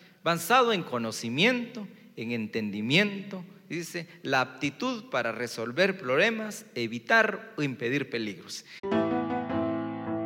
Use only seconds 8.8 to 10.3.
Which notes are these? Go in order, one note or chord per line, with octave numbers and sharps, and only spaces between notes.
G3
A2 E3 A3
B3
B3
A2 E3 C4
A2 E3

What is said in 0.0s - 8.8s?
basado en conocimiento, en entendimiento, dice, la aptitud para resolver problemas, evitar o impedir peligros.